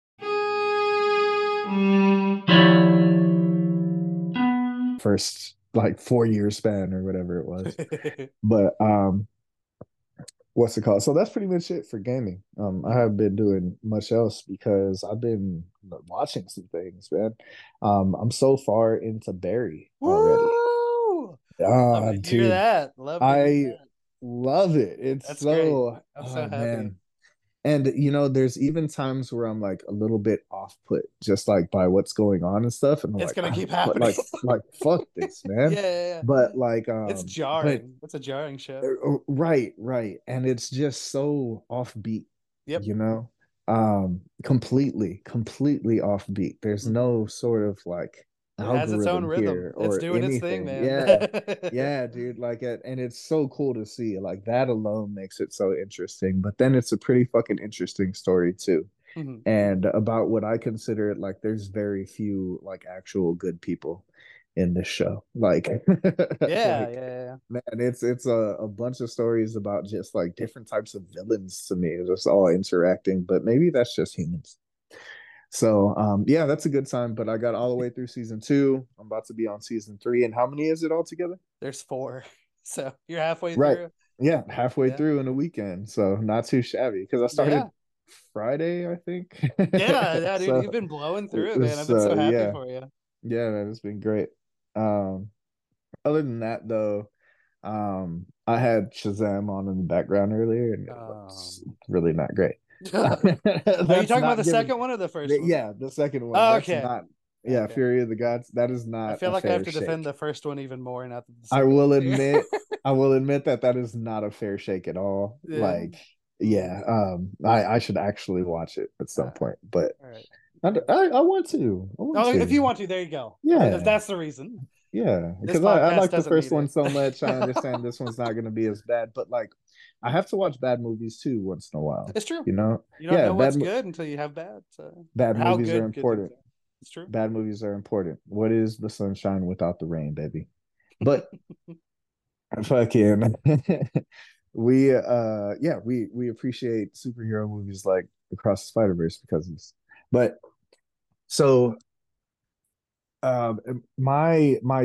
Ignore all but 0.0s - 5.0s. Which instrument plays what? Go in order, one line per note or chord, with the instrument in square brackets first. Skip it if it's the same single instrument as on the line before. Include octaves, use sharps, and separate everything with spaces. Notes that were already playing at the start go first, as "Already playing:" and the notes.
[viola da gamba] G#4
G3
[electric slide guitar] D#3 F3 E4 G4 C#5 D5
B3